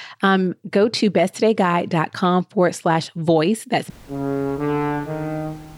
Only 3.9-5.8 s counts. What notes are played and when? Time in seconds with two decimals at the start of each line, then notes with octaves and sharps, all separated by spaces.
4.10 C#3
4.58 D3
5.06 D#3